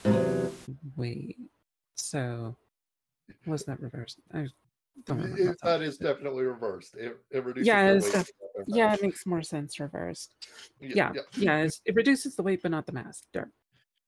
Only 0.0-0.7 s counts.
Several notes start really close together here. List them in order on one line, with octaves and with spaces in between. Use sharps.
G#2 C3 F#3 E2